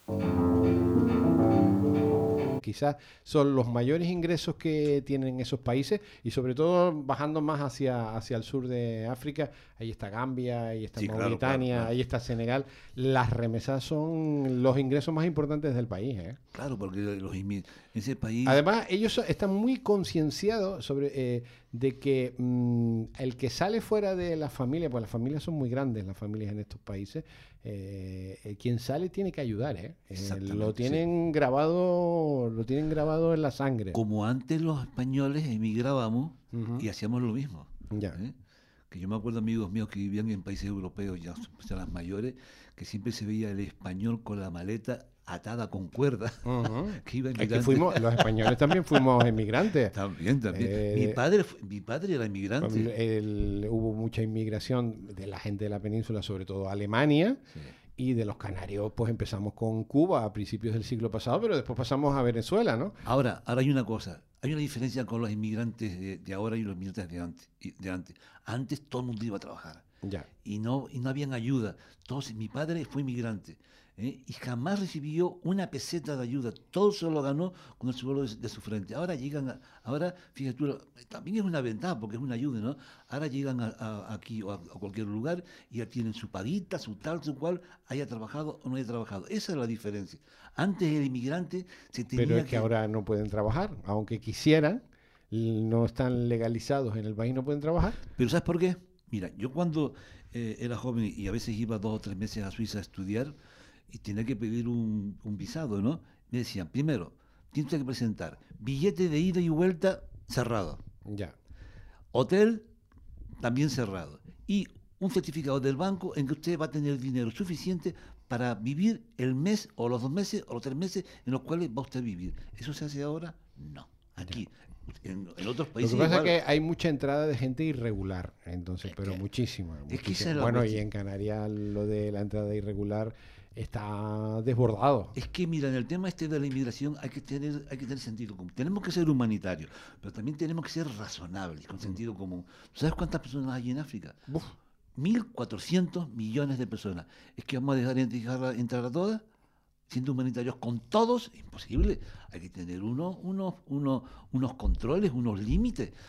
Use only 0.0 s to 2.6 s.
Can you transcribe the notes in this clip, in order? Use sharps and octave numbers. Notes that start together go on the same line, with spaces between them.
G1
F2
F2
A2
F3
A3
A#3
F2
E3
A1
G2
A1
D3
A3
D2
A3
C3